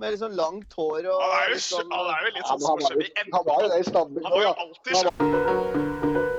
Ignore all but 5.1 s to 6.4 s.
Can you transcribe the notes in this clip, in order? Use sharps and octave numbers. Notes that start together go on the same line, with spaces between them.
D3 A#4
B4
F#3 A#4
D3
D3 A#4
B4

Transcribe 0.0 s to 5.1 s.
Med sånn langt hår og han er jo, sånn, han er jo litt sånn småchubby. han, var jo, han var jo det i Stabæk. Han var jo. Han